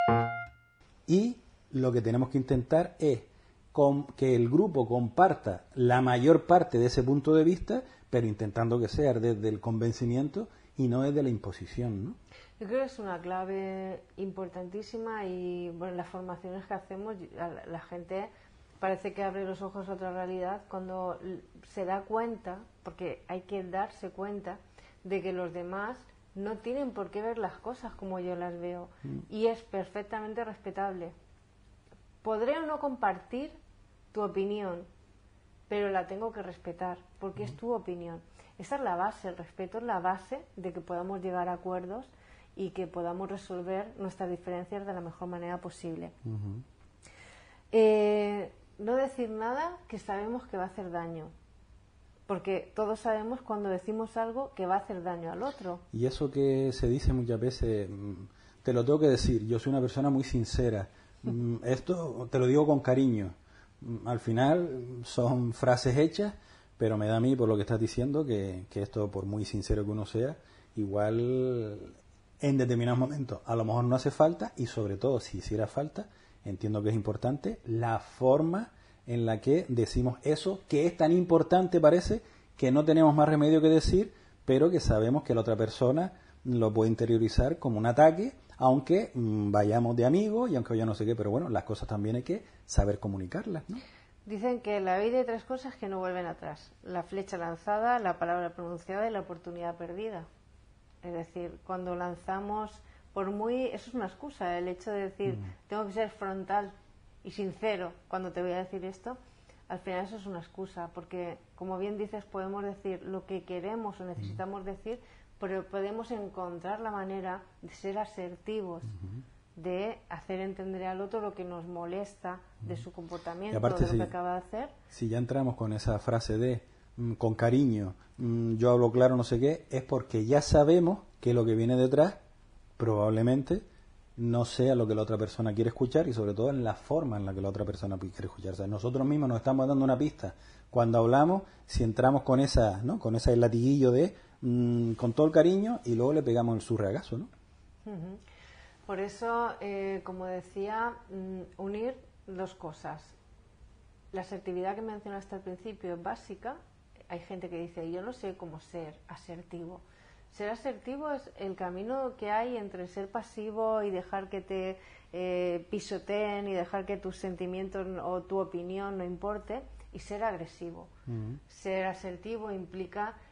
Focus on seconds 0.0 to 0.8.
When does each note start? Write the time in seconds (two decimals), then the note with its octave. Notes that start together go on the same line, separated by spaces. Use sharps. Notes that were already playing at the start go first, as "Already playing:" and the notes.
Already playing: F5
0.08 A#2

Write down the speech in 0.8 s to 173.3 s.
y lo que tenemos que intentar es que el grupo comparta la mayor parte de ese punto de vista, pero intentando que sea desde el convencimiento y no desde la imposición, ¿no? Yo creo que es una clave importantísima y bueno, en las formaciones que hacemos la gente parece que abre los ojos a otra realidad cuando se da cuenta, porque hay que darse cuenta de que los demás no tienen por qué ver las cosas como yo las veo mm. y es perfectamente respetable. Podré o no compartir tu opinión, pero la tengo que respetar porque es tu opinión. Esa es la base, el respeto es la base de que podamos llegar a acuerdos y que podamos resolver nuestras diferencias de la mejor manera posible. eh, no decir nada que sabemos que va a hacer daño. Porque todos sabemos cuando decimos algo que va a hacer daño al otro. Y eso que se dice muchas veces, mm, te lo tengo que decir, yo soy una persona muy sincera. Mm, esto te lo digo con cariño. Al final son frases hechas, pero me da a mí, por lo que estás diciendo, que, que esto, por muy sincero que uno sea, igual en determinados momentos a lo mejor no hace falta y sobre todo si hiciera falta, entiendo que es importante la forma en la que decimos eso, que es tan importante parece que no tenemos más remedio que decir, pero que sabemos que la otra persona lo puede interiorizar como un ataque, aunque mm, vayamos de amigos y aunque ya no sé qué, pero bueno, las cosas también hay que saber comunicarlas, ¿no? Dicen que en la vida hay tres cosas que no vuelven atrás. La flecha lanzada, la palabra pronunciada y la oportunidad perdida. Es decir, cuando lanzamos por muy, eso es una excusa, el hecho de decir, mm. tengo que ser frontal y sincero cuando te voy a decir esto, al final eso es una excusa, porque como bien dices, podemos decir lo que queremos o necesitamos decir, pero podemos encontrar la manera de ser asertivos, de hacer entender al otro lo que nos molesta de su comportamiento, de lo que acaba de hacer. Si ya entramos con esa frase de mm, con cariño, mm, yo hablo claro, no sé qué, es porque ya sabemos que lo que viene detrás probablemente no sea lo que la otra persona quiere escuchar y sobre todo en la forma en la que la otra persona quiere escuchar. O sea, nosotros mismos nos estamos dando una pista cuando hablamos, si entramos con esa, ¿no? Con ese latiguillo de mm, con todo el cariño y luego le pegamos el surreagazo, ¿no? Por eso, eh, como decía, mm, unir dos cosas. La asertividad que mencionaste al principio es básica. Hay gente que dice, yo no sé cómo ser asertivo ser asertivo es el camino que hay entre ser pasivo y dejar que te eh, pisoteen y dejar que tus sentimientos o tu opinión no importe y ser agresivo. Ser asertivo implica